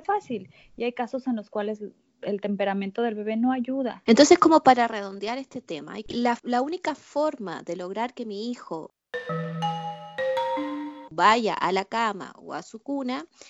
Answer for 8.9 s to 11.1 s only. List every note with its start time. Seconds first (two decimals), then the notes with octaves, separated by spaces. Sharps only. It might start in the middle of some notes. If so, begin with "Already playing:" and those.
9.14 B4
9.29 E3
9.62 G#5
10.18 C5
10.37 A#5
10.57 D4